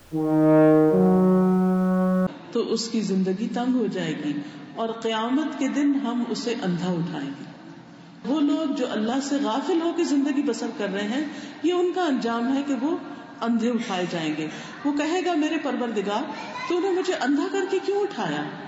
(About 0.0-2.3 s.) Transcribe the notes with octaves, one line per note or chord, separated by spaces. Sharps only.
D#3
F#3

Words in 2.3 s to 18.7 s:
تو اس کی زندگی تنگ ہو جائے گی۔ اور قیامت کے دن ہم اسے اندھا اٹھائیں گے۔ وہ لوگ جو اللہ سے غافل ہو کے زندگی بسر کر رہے ہیں، یہ ان کا انجام ہے کہ وہ اندھے اٹھائے جائیں گے۔ وہ کہے گا، میرے پروردگار، تو نے مجھے اندھا کر کے کیوں اٹھایا؟